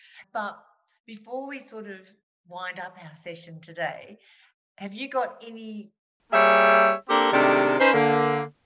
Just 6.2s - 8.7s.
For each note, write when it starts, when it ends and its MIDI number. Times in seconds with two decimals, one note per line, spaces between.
6.33 6.92 55
6.33 6.92 58
6.33 6.92 68
6.33 6.92 73
6.33 6.92 76
7.09 7.29 58
7.09 7.29 60
7.09 7.29 62
7.09 7.29 67
7.09 7.29 69
7.09 7.29 70
7.32 7.75 48
7.32 7.75 51
7.32 7.75 56
7.32 7.75 57
7.32 7.75 62
7.32 7.75 67
7.80 7.91 61
7.80 7.91 63
7.80 7.91 71
7.80 7.91 72
7.93 8.41 50
7.93 8.41 58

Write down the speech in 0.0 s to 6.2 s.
But before we sort of wind up our session today, have you got any